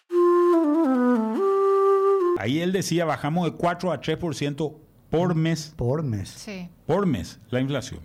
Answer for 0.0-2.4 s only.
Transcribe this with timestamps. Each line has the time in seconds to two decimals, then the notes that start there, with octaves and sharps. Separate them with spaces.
0.11 F4
0.53 E4
0.64 D4
0.75 E4
0.85 C4
0.95 B3
1.16 A3
1.37 G4
2.21 F4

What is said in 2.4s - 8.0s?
ahí él decía, bajamos de 4 a 3% por mes. Por mes. Sí. Por mes, la inflación,